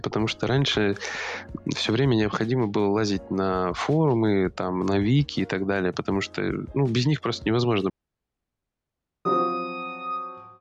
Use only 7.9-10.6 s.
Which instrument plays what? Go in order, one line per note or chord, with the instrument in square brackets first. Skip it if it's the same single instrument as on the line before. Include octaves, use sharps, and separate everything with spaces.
[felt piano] F3 F#3 C4 [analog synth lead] D#6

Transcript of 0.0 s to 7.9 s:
потому что раньше все время необходимо было лазить на форумы, там, на вики и так далее, потому что ну, без них просто невозможно